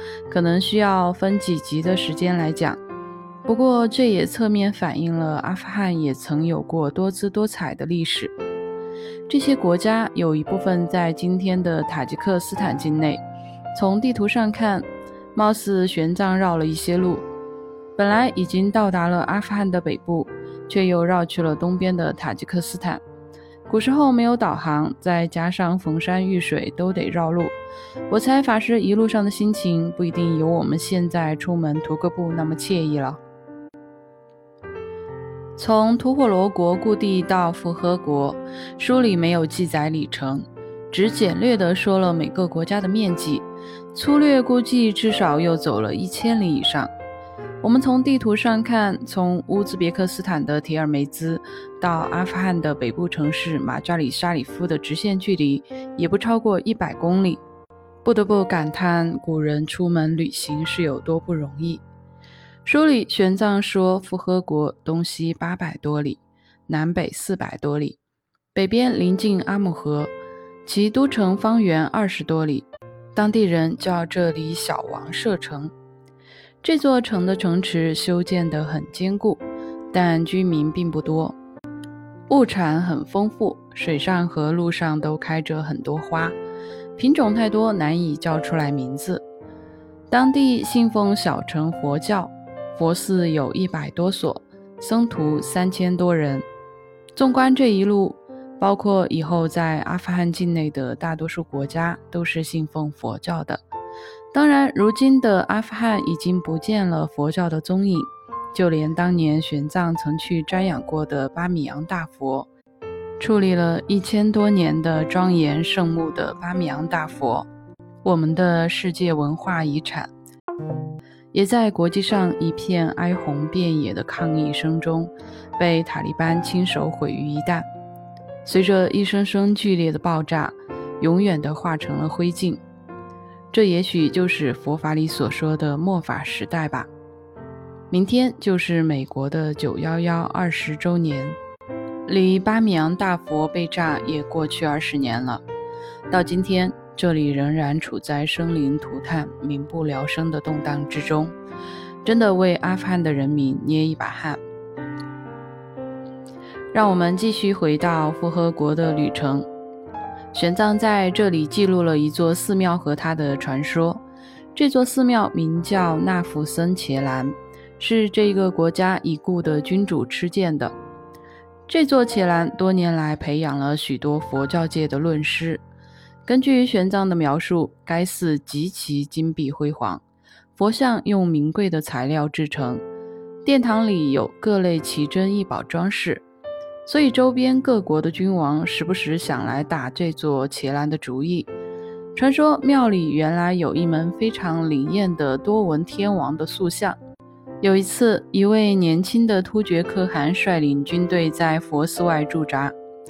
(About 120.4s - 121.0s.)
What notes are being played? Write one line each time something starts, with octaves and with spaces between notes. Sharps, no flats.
F4
D#3
C3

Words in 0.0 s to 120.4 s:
可能需要分几集的时间来讲。不过这也侧面反映了阿富汗也曾有过多姿多彩的历史。这些国家有一部分在今天的塔吉克斯坦境内。从地图上看，貌似玄奘绕了一些路，本来已经到达了阿富汗的北部，却又绕去了东边的塔吉克斯坦。古时候没有导航，再加上逢山遇水都得绕路，我猜法师一路上的心情不一定有我们现在出门徒个步那么惬意了。从吐火罗国故地到复合国，书里没有记载里程，只简略地说了每个国家的面积，粗略估计至少又走了一千里以上。我们从地图上看，从乌兹别克斯坦的提尔梅兹到阿富汗的北部城市马扎里沙里夫的直线距离也不超过一百公里，不得不感叹古人出门旅行是有多不容易。书里玄奘说，复合国东西八百多里，南北四百多里，北边临近阿姆河，其都城方圆二十多里，当地人叫这里小王舍城。这座城的城池修建得很坚固，但居民并不多。物产很丰富，水上和陆上都开着很多花，品种太多难以叫出来名字。当地信奉小乘佛教，佛寺有一百多所，僧徒三千多人。纵观这一路，包括以后在阿富汗境内的大多数国家，都是信奉佛教的。当然，如今的阿富汗已经不见了佛教的踪影，就连当年玄奘曾去瞻仰过的巴米扬大佛，矗立了一千多年的庄严圣木的巴米扬大佛，我们的世界文化遗产，